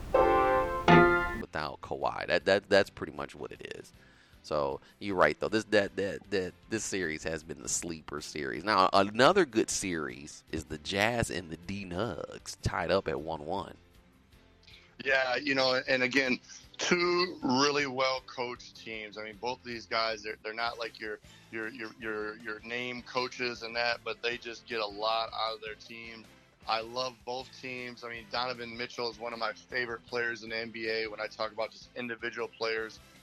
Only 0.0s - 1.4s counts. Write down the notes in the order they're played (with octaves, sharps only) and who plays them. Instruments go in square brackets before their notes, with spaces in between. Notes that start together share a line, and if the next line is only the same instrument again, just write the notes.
[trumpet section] D4 G4 [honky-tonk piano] F4 A4 C5
[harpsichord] E2 [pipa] F3 [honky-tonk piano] F4 A6 B6 [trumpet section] F5